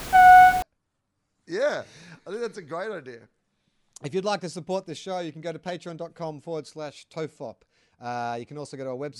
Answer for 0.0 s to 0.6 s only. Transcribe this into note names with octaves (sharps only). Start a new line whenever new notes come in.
F#5